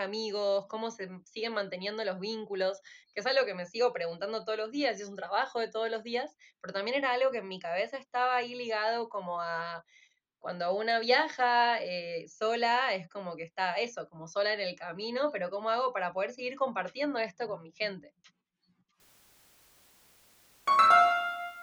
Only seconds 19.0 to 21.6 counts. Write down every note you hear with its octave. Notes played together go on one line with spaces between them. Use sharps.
C#6
E6
F5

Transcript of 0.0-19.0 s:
amigos, cómo se siguen manteniendo los vínculos, que es algo que me sigo preguntando todos los días, y es un trabajo de todos los días, pero también era algo que en mi cabeza estaba ahí ligado como a cuando una viaja eh, sola, es como que está eso, como sola en el camino, pero ¿cómo hago para poder seguir compartiendo esto con mi gente?